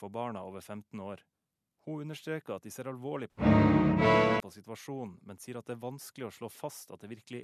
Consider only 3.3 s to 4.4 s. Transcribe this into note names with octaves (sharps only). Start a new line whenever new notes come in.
D2 G#2 D3 D#3 F#3 D#4
A#2 E4 A4 B4 C#5 F5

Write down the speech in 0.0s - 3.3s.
for barna over 15 år. Hun understreker at de ser alvorlig